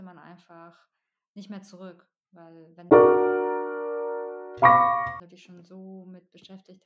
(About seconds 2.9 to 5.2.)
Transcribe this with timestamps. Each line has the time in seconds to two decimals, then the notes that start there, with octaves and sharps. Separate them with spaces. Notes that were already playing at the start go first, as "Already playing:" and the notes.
2.91 D4 F#4 A#4 D5
4.62 F5 B5 C#6 D6 A#6